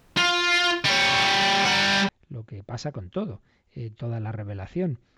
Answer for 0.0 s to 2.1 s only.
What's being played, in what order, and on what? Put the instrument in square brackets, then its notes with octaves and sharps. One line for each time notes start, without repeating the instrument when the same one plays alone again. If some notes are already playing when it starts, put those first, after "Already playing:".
[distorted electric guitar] F4
G3 C#5
G3 F#5